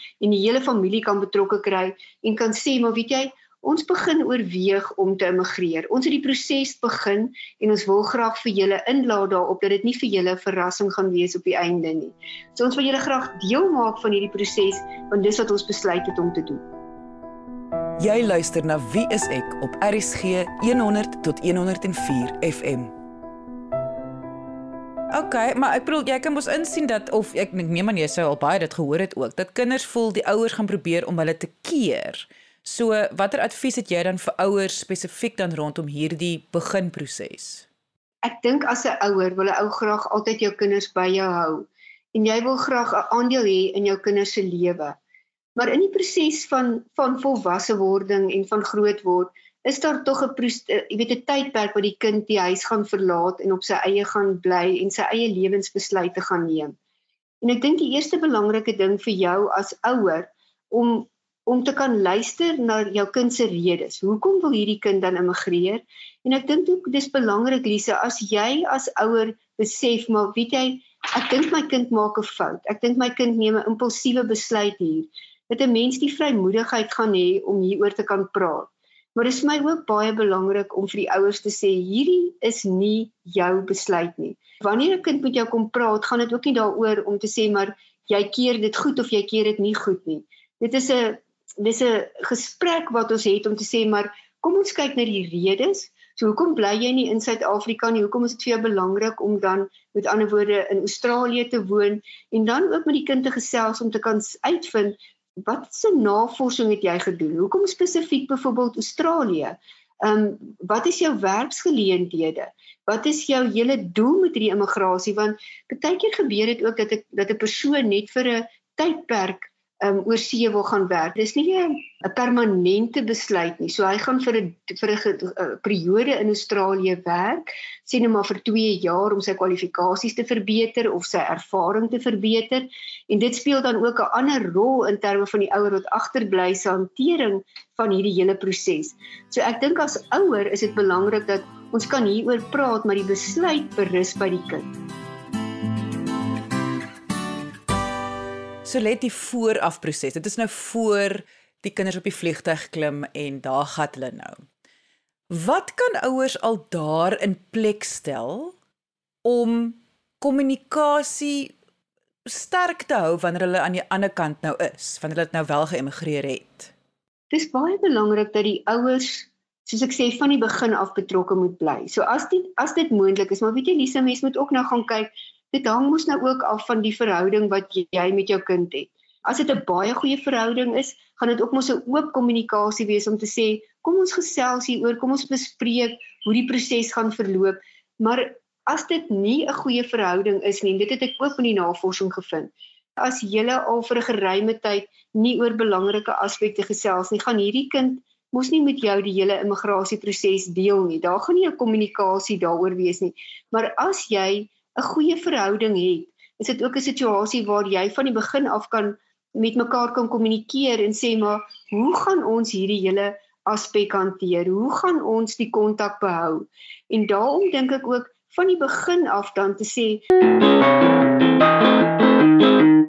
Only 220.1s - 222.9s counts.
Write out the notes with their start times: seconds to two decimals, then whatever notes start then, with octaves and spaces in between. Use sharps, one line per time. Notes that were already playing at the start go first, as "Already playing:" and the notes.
Already playing: F#4
220.22 A2
220.41 G#3 C#4
220.61 C3 C#5
220.81 E3 C4
221.01 C3
221.21 E3 C4
221.40 E3 D#5
221.61 A3 C4
221.81 E3
222.00 A3 C4
222.20 D#3
222.40 G#3 C4
222.60 D#3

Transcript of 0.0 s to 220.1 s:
en die hele familie kan betrokke kry en kan sê maar weet jy ons begin oorweeg om te immigreer. Ons het die proses begin en ons wil graag vir julle inlaat daarop dat dit nie vir julle 'n verrassing gaan wees op die einde nie. So ons wil julle graag deel maak van hierdie proses want dis wat ons besluit het om te doen. Jy luister na Wie is ek op RSG 100 tot 104 FM. OK, maar ek bedoel jy kan mos insien dat of ek neem aan jy sou al baie dit gehoor het ook dat kinders voel die ouers gaan probeer om hulle te keer. So watter advies het jy dan vir ouers spesifiek dan rondom hierdie beginproses? Ek dink as 'n ouer wil 'n ou graag altyd jou kinders by jou hou en jy wil graag 'n aandeel hê in jou kinders se lewe. Maar in die proses van van volwasse wording en van groot word, is daar tog 'n eh, jy weet 'n tydperk waar die kind die huis gaan verlaat en op sy eie gaan bly en sy eie lewensbesluite gaan neem. En ek dink die eerste belangrike ding vir jou as ouer om om te kan luister na jou kind se redes. Hoekom wil hierdie kind dan immigreer? En ek dink ook dis belangrik Lise as jy as ouer besef maar weet jy ek dink my kind maak 'n fout. Ek dink my kind neem 'n impulsiewe besluit hier. Dat 'n mens die vrymoedigheid gaan hê om hieroor te kan praat. Maar dit is my ook baie belangrik om vir die ouers te sê hierdie is nie jou besluit nie. Wanneer 'n kind met jou kom praat, gaan dit ook nie daaroor om te sê maar jy keer dit goed of jy keer dit nie goed nie. Dit is 'n dis 'n gesprek wat ons het om te sê maar kom ons kyk na die redes. So hoekom bly jy nie in Suid-Afrika nie? Hoekom is dit vir jou belangrik om dan met ander woorde in Australië te woon en dan ook met die kind te gesels om te kan uitvind wat se navorsing het jy gedoen? Hoekom spesifiek byvoorbeeld Australië? Ehm um, wat is jou werksgeleenthede? Wat is jou hele doel met hierdie immigrasie want baie keer gebeur dit ook dat ek dat 'n persoon net vir 'n tydperk um, oor see wil gaan werk. Dis nie 'n permanente besluit nie. So hy gaan vir 'n vir 'n periode in Australië werk, sien hom maar vir 2 jaar om sy kwalifikasies te verbeter of sy ervaring te verbeter. En dit speel dan ook 'n ander rol in terme van die ouer wat agterbly se hantering van hierdie hele proses. So ek dink as ouer is dit belangrik dat ons kan hieroor praat, maar die besluit berus by die kind. So let die vooraf proses. Dit is nou voor die kinders op die vliegtuig klim en daar gaan hulle nou. Wat kan ouers al daar in plek stel om kommunikasie sterk te hou wanneer hulle aan die ander kant nou is, wanneer hulle nou wel geëmigreer het? Dis baie belangrik dat die ouers soos ek sê van die begin af betrokke moet bly. So as dit as dit moontlik is, maar weet jy Lisa, mens moet ook nou gaan kyk dit hang mos nou ook af van die verhouding wat jy met jou kind het. As dit 'n baie goeie verhouding is, gaan dit ook mos 'n oop kommunikasie wees om te sê, kom ons gesels hieroor, kom ons bespreek hoe die proses gaan verloop. Maar as dit nie 'n goeie verhouding is nie, dit het ek ook in die navorsing gevind. As julle al vir 'n geruime tyd nie oor belangrike aspekte gesels nie, gaan hierdie kind mos nie met jou die hele immigrasieproses deel nie. Daar gaan nie 'n kommunikasie daaroor wees nie. Maar as jy 'n goeie verhouding het, is dit ook 'n situasie waar jy van die begin af kan met mekaar kan kommunikeer en sê maar hoe gaan ons hierdie hele aspek hanteer? Hoe gaan ons die kontak behou? En daarom dink ek ook van die begin af dan te sê,